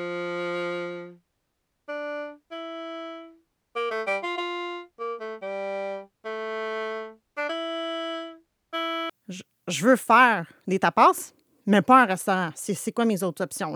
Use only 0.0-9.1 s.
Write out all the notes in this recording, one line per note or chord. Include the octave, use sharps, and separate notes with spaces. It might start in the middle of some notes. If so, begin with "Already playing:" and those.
Already playing: F3
D4
E4
A#3
A3
G3
F4
F4
A#3
A3
G3
A3
D4
E4
E4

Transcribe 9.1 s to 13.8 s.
je, je veux faire des tapas, mais pas un restaurant. C'est quoi mes autres options?